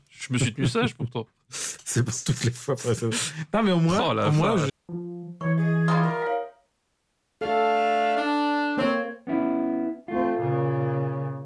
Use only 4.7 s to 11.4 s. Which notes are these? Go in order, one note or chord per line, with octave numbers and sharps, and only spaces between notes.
F3
E3 C#5 C#6
G#4 D#5
G3 G#3 F4 E5 A#5 D#6
A#4
C#5 F5
A3 D4 A4 F5
D4
A#3 C4 C5 C#5
B3 C#4 E4
A3 C4 F4
A#2 C#3